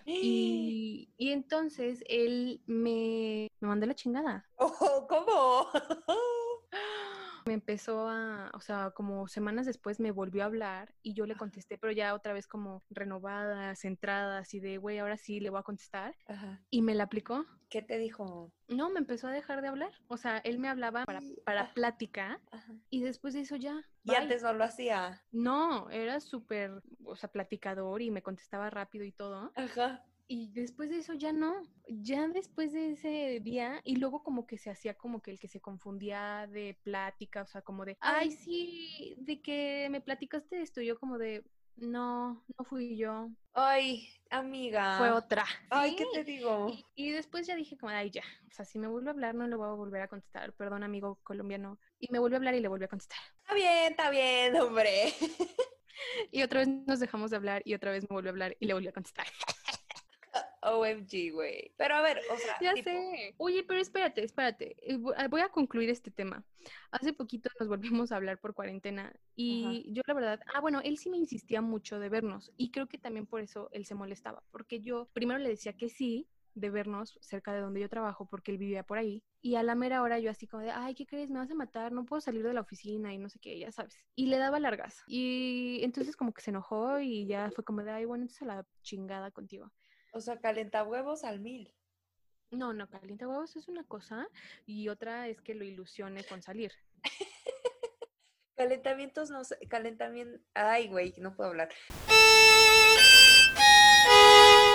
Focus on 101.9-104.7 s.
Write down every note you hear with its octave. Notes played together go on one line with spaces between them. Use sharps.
A4 E6
G6 E7
G#5 A#6
G#4 B4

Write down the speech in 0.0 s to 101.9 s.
Y, y entonces él me, me mandó la chingada. Oh, ¿Cómo? me empezó a, o sea, como semanas después me volvió a hablar y yo le contesté, pero ya otra vez como renovada, centrada, así de, güey, ahora sí le voy a contestar. Y me la aplicó. ¿Qué te dijo? No, me empezó a dejar de hablar. O sea, él me hablaba para, para ah. plática y después de eso ya. ¿Y antes no lo hacía? No, era súper, o sea, platicador y me contestaba rápido y todo. Ajá. Y después de eso ya no, ya después de ese día, y luego como que se hacía como que el que se confundía de plática, o sea, como de, ay, sí, de que me platicaste esto, yo como de, no, no fui yo. Ay, amiga. Fue otra. Ay, ¿qué te digo? Y, después ya dije como, ay, ya. O sea, si me vuelve a hablar, no le voy a volver a contestar. Perdón, amigo colombiano. Y me vuelve a hablar y le vuelve a contestar. Está bien, está bien, hombre. y otra vez nos dejamos de hablar y otra vez me vuelve a hablar y le volví a contestar. OMG, güey. Pero a ver, o sea. Ya sé. Oye, pero espérate, espérate. Eh, ah, voy a concluir este tema. Hace poquito nos volvimos a hablar por cuarentena y yo, la verdad, ah, bueno, él sí me insistía mucho de vernos y creo que también por eso él se molestaba, porque yo primero le decía que sí, de vernos cerca de donde yo trabajo porque él vivía por ahí. Y a la mera hora yo así como de, ay, ¿qué crees? Me vas a matar, no puedo salir de la oficina y no sé qué, ya sabes. Y le daba largas. Y entonces como que se enojó y ya fue como de, ay, bueno, entonces a la chingada contigo. O sea, calienta huevos al mil. No, no, calienta huevos es una cosa y otra es que lo ilusione con salir. Calentamientos no, calentamiento, ay güey, no puedo hablar.